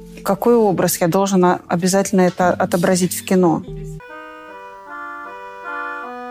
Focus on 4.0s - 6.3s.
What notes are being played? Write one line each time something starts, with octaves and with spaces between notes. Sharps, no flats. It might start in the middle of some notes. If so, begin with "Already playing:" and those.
Already playing: B4
D#4
G3
D4 F4
G3 B4
D4 F4
B3